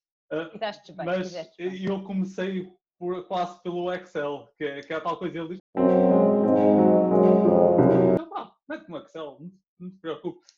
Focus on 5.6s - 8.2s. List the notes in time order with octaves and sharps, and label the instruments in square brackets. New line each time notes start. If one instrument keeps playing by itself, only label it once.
[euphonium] F#2 [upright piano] C4
[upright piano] G#3
[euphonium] G#2 [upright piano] C4
[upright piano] F#3
[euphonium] F#2 [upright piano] G#3
[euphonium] F2 [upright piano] F3
[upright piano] C2 [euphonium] F#2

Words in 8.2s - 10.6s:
opá, mete-me Excel, não preocupes.